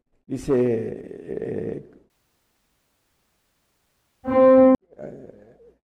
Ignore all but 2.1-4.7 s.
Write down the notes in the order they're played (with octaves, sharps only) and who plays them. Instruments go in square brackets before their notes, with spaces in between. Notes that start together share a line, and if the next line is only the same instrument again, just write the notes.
[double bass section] C4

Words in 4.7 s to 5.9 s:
eh,